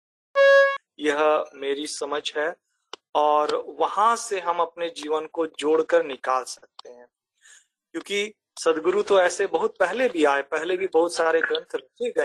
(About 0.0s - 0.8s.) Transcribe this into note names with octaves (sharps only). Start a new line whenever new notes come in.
C#5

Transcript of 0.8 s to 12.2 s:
यह मेरी समझ है। और वहाँ से हम अपने जीवन को जोड़कर निकाल सकते हैं। क्योंकि सदगुरु तो ऐसे बहुत पहले भी आए, पहले भी बहुत सारे ग्रंथ रखे गए